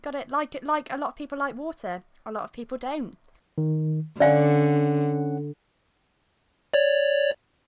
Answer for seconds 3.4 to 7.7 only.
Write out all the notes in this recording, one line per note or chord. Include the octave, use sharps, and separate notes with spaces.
D#3
D3 C#4 D5 F5 F#5 G#5
C#5 D5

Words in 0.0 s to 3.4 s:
got it like it like a lot of people like water. A lot of people don't.